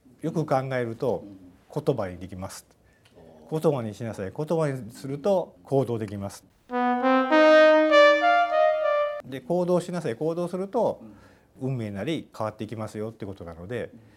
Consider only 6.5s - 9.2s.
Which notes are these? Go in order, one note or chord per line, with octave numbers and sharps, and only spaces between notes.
B3
C4
D#4
D5
F5
D#5
D5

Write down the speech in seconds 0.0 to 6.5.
よく考えると言葉にできます言葉にしなさい。言葉にすると行動できます。